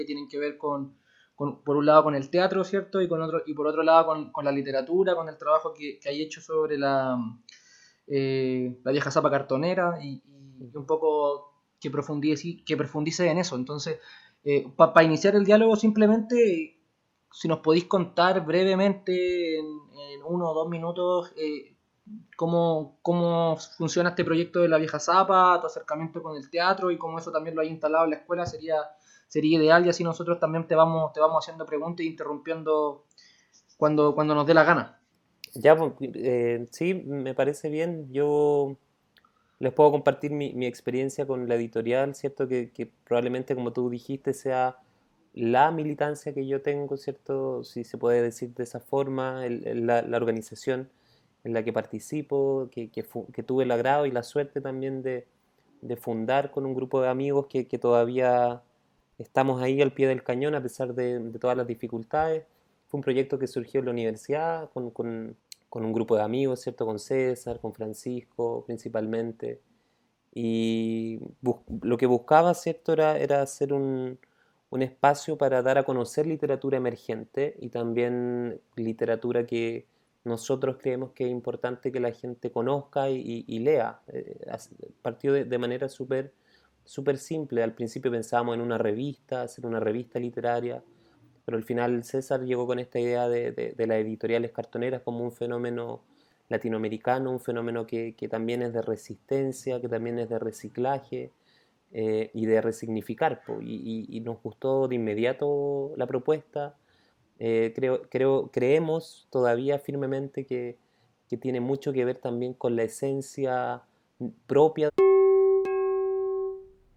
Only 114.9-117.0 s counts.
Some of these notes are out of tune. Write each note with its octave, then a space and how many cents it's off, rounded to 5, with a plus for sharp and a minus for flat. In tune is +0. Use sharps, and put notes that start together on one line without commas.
G4 -30
G4 -40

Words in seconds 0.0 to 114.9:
tienen que ver con, con- por un lado con el teatro, ¿cierto? Y, con otro, y por otro lado con, con la literatura, con el trabajo que, que hay hecho sobre la, eh, la vieja zapa cartonera y, un poco que profundice, que profundice en eso. Entonces, para iniciar el diálogo, simplemente, si nos podéis contar brevemente, en, en uno o dos minutos, eh, cómo, cómo funciona este proyecto de la vieja zapa, tu acercamiento con el teatro y cómo eso también lo hay instalado en la escuela, sería, sería ideal y así nosotros también te vamos, te vamos haciendo preguntas e interrumpiendo cuando, cuando nos dé la gana. Ya, pues, eh, sí, me parece bien. Yo les puedo compartir mi, experiencia con la editorial, ¿cierto? Que, probablemente, como tú dijiste, sea la militancia que yo tengo, ¿cierto? Si se puede decir de esa forma, el- el- la, la organización en la que participo, que, que que tuve el agrado y la suerte también de, fundar con un grupo de amigos que, todavía estamos ahí al pie del cañón a pesar de, todas las dificultades. Fue un proyecto que surgió en la universidad con- con un grupo de amigos, ¿cierto? Con César, con Francisco principalmente. Y lo que buscaba, ¿cierto? Era, hacer un, espacio para dar a conocer literatura emergente y también literatura que nosotros creemos que es importante que la gente conozca y, lea. Eh, partió de, manera súper super simple. Al principio pensábamos en una revista, hacer una revista literaria, pero al final César llegó con esta idea de, de, las editoriales cartoneras como un fenómeno latinoamericano, un fenómeno que, también es de resistencia, que también es de reciclaje, eh, y de resignificar. y, nos gustó de inmediato la propuesta. Eh, creo, creemos todavía firmemente que, que, tiene mucho que ver también con la esencia propia